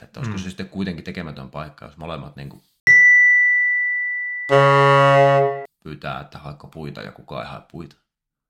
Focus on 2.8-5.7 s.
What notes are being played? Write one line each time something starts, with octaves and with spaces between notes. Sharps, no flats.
B6
C#3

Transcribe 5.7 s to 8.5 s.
pyytää, että haekko puita ja kukaan ei hae puita.